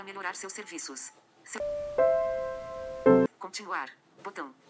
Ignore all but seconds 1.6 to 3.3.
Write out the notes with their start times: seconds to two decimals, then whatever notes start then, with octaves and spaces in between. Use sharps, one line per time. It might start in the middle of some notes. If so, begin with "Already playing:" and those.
Already playing: D5
1.98 C5 E5
3.06 C3 F#3 A4 C5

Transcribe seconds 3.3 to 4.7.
continuar. Botão.